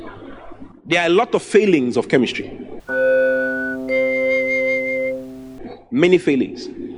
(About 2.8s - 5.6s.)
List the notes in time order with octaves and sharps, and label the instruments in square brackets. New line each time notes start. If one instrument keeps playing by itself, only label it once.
[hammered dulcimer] C3 [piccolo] F#6
[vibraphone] C5 [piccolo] C7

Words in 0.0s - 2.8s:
There are a lot of failings of chemistry,